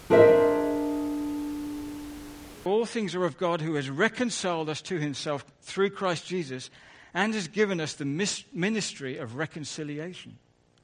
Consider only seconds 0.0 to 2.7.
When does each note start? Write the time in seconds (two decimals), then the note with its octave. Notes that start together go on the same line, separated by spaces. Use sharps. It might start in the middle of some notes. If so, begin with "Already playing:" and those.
0.10 D4 G#4 A#4 C5 D#5 E5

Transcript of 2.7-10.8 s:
all things are of God who has reconciled us to himself through Christ Jesus and has given us the ministry of reconciliation.